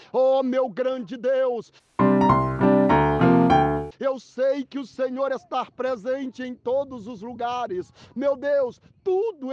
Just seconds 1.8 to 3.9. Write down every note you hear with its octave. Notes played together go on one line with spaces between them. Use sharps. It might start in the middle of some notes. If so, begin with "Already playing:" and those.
C3 G3 D4 C6
A#5
C2 C6
C3 G3 D4
D2 A#5
C3 F3 A#3
D2 G5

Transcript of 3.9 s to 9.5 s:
eu sei que o Senhor está presente em todos os lugares. Meu Deus, tudo